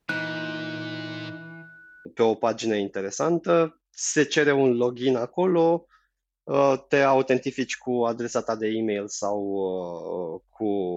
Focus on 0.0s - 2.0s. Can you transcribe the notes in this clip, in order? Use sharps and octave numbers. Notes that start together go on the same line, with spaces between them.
A#2 E3 D#4 F#6